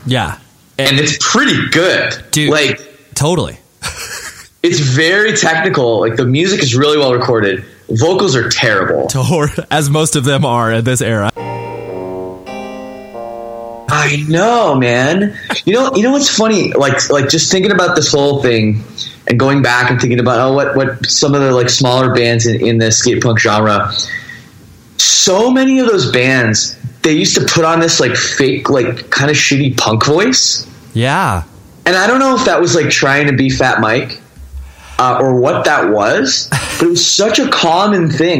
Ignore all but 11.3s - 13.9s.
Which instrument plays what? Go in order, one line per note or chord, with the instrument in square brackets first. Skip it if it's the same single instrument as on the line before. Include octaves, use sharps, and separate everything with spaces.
[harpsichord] A#1 A#2 G3 [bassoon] A#4
[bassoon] E2
F#2
[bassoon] C3 [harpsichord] G#3 G4
[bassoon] A#2